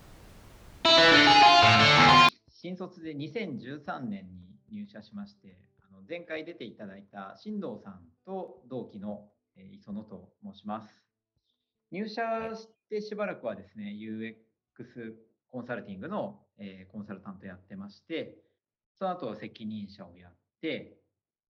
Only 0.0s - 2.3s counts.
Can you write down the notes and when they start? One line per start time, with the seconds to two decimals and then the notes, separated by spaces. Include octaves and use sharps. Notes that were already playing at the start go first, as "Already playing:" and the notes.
0.85 E4
0.98 E3
1.12 D3
1.27 G#4
1.43 F4
1.63 A2
1.80 D3
1.97 E2
2.09 F4